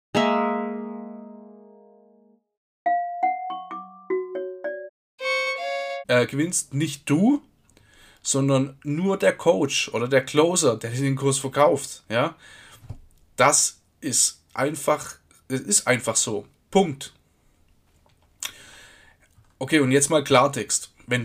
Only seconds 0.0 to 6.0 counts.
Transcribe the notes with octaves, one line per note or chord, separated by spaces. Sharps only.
G#3 A#3 E5
F5
F#5
C#6
D6
F#4
C#5
D5
C5 C#6
C#5 F5